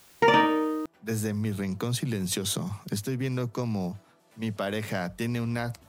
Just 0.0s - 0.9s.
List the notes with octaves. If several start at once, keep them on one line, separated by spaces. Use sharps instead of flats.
A#4
D5
D#4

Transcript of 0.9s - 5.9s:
desde mi rincón silencioso, estoy viendo como mi pareja tiene una,